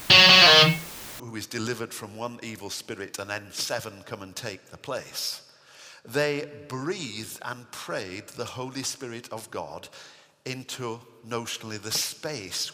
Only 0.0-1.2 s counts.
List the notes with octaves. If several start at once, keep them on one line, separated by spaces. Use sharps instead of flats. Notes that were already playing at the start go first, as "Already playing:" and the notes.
F#3
F#3
F3
D#3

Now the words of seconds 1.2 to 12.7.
who is delivered from one evil spirit and then seven come and take the place. They breathed and prayed the Holy Spirit of God into notionally the space